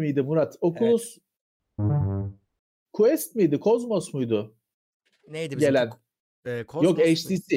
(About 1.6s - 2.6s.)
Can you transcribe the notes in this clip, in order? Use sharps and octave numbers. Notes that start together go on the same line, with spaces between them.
G#2
D3
G2